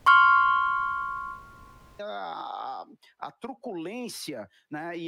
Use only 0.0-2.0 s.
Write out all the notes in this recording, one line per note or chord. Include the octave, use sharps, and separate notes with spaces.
C6 C#6 F6